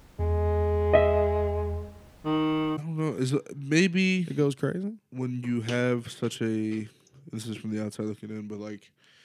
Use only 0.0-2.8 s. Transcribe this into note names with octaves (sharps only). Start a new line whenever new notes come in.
E2 G#3
D#5 E5
D#3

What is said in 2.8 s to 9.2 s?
don't know. Is it- maybe that goes crazy? when you have such a this is from the outside looking in, but like